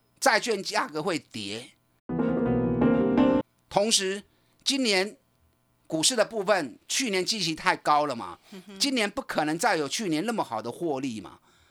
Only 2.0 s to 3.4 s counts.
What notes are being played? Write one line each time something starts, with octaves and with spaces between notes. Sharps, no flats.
E3 B3
A#3 C4
E3 B3
A#3
B1 B3
E3
D3 A#3 C4
G3
C4 D4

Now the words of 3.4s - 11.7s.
同时今年股市的部分，去年基期太高了嘛，今年不可能再有去年那么好的获利嘛，